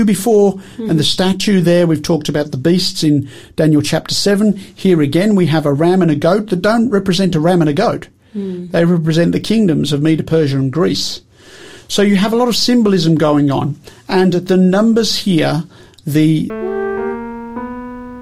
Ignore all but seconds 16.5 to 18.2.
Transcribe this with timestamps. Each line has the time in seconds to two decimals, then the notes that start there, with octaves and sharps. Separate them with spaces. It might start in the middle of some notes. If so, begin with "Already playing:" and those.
Already playing: A3
16.61 F#4
16.68 G4
16.97 A#3
17.56 B3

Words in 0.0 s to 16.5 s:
before mm. and the statue there. We've talked about the beasts in Daniel chapter 7. Here again, we have a ram and a goat that don't represent a ram and a goat. Mm. They represent the kingdoms of Medo Persia and Greece. So you have a lot of symbolism going on. And the numbers here, the,